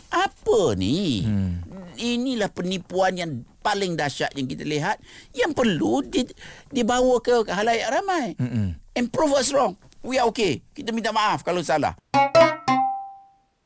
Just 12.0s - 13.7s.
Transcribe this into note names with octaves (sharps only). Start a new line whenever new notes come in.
C#4
E4
D#4
C4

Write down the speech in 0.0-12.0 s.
Apa ni? Hmm. Inilah penipuan yang paling dahsyat yang kita lihat. Yang perlu di, dibawa ke halayak ramai. Mm-mm. And prove us wrong. We are okay. Kita minta maaf kalau salah.